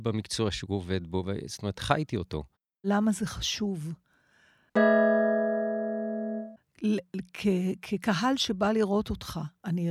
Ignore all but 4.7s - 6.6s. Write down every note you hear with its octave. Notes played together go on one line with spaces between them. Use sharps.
A3 G#4 B4 D#5 E5 G#6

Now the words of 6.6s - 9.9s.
כ- כקהל שבא לראות אותך, אני